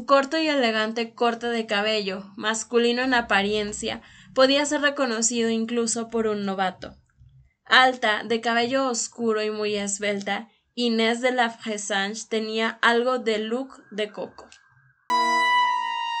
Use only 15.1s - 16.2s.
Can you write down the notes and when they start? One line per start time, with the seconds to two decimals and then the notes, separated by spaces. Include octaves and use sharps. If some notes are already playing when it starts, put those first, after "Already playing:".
Already playing: A#3 E4 B5
15.62 A#5